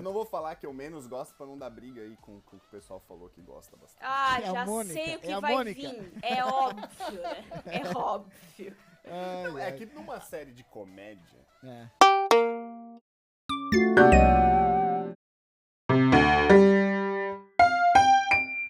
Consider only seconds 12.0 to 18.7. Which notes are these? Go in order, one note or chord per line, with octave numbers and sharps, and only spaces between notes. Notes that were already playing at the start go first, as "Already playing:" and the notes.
G4
A#3
C#4 D6
A3 F4 F#4 A6 C7
C3 A#3 D4 F#4 D5 F#5 G6
C2 F3 C#5 D#5 D#7
C3
D2
G3
F5
G5
D7